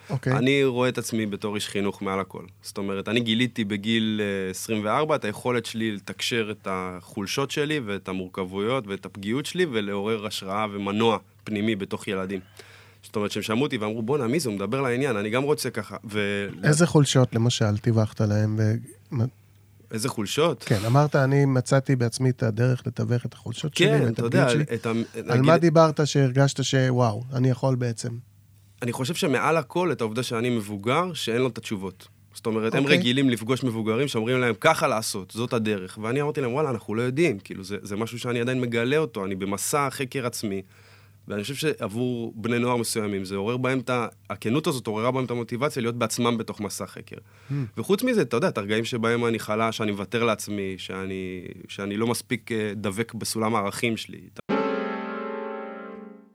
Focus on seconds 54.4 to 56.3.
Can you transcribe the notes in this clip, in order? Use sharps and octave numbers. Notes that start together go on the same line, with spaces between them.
G3 A3 C4 C#4 G#4 A4